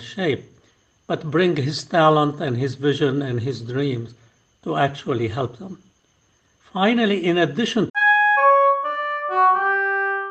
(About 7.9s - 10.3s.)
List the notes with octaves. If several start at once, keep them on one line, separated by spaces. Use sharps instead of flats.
G#5
C#5
D5
F#4
G4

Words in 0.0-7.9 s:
shape but bring his talent and his vision and his dreams to actually help them. Finally, in addition